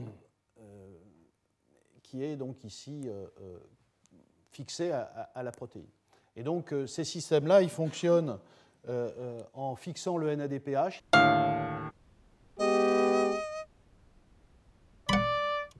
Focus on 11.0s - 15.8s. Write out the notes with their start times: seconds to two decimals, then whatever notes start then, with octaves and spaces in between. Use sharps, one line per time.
11.13 D#2 A2 D3 F5
12.59 G#3 B3 G4 D#5
15.09 D5 F#5 B5